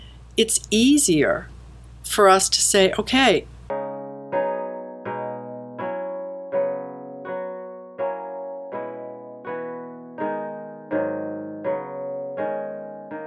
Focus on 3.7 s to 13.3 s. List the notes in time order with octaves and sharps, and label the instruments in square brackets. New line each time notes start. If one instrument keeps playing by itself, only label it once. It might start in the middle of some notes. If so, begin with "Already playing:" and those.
Already playing: [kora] C#3 G#3 D#4
F#3 B3 D#4 G#4
B2 G#3 D#4
F#3 C#4 E4
C#3 F#3 B3
F#3 B3 F#4
F#3 A#3 C#4 E4
B2 G#3 B3 E4
E3 B3 F#4
D#3 G#3 D#4
G#2 D#3 F#3
C#3 F#3 B3
D#3 G#3 C#4
D#3 A#3